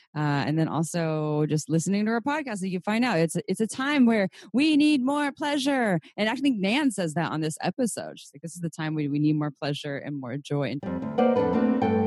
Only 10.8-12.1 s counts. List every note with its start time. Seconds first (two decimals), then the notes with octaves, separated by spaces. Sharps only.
10.83 F2 G3
11.02 D2
11.18 A#3 B4 C5 D5 D#5 F#5
11.36 F2 D4 F4 A4 B4
11.53 A3 A#3 C4 D4 F#4
11.82 G2 A3 A4 G5